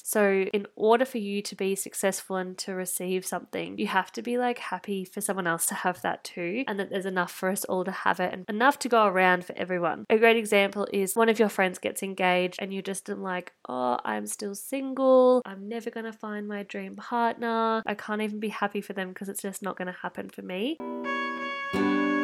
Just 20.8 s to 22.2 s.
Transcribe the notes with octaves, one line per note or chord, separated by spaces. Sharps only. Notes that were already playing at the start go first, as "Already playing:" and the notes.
Already playing: B3 E4 G4 A#4 D5
C#5
C#5
G3 B3 D4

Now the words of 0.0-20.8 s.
So, in order for you to be successful and to receive something, you have to be like happy for someone else to have that too, and that there's enough for us all to have it and enough to go around for everyone. A great example is one of your friends gets engaged and you're just like, oh, I'm still single. I'm never to find my dream partner. I can't even be happy for them because it's just not to happen for me.